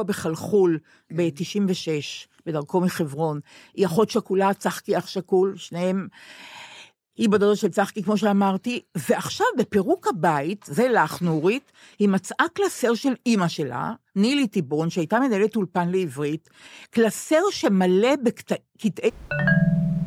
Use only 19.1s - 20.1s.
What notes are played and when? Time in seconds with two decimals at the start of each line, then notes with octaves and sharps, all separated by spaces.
19.31 D3
19.39 F#3
19.47 E3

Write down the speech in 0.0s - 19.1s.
בחלחול ב-96, בדרכו מחברון. היא אחות שכולה, צחקי אח שכול, שניהם... היא בדודה של צחקי, כמו שאמרתי, ועכשיו בפירוק הבית, זה לך נורית, היא מצאה קלסר של אימא שלה, נילי טיבון, שהייתה מנהלת אולפן לעברית, קלסר שמלא בקטעי